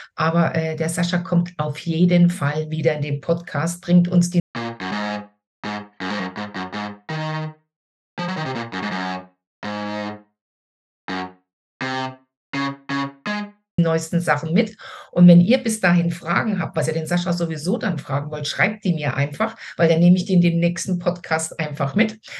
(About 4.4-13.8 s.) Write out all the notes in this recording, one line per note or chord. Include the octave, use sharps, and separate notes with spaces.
A#2
F#2
G#2
G#2
F#2
G#2
F#2
G#2
F#2
G#2
D#3
F3
F#3
D#3
C3
A#2
F#2
G#2
F#2
G#2
F#2
C3
C#3
C#3
G#3